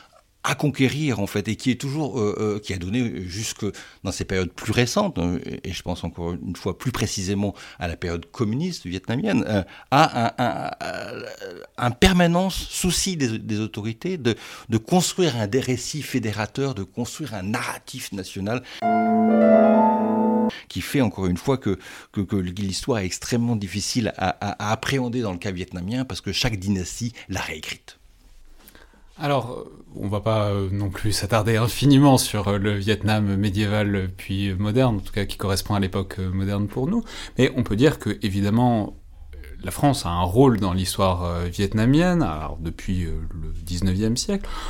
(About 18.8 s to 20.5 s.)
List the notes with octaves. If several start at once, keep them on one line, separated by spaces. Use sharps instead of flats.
A2 F5
A2
B3 D5
E5
G#3 F5
G#5
B3 A5
A2
B3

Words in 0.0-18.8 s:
à conquérir en fait et qui est toujours euh, euh, qui a donné jusque dans ces périodes plus récentes euh, et je pense encore une fois plus précisément à la période communiste vietnamienne à un, permanent souci des, autorités de, de construire un des récits fédérateurs de construire un narratif national